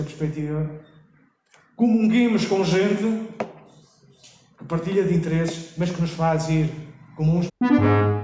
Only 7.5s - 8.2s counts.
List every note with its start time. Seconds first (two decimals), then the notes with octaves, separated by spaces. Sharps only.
7.61 B3
7.70 D4
7.78 G#2